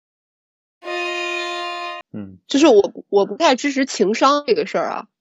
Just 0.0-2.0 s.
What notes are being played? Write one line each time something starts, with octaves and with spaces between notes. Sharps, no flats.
F4 D#5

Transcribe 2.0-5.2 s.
嗯，就是我我不太支持情商这个事儿啊。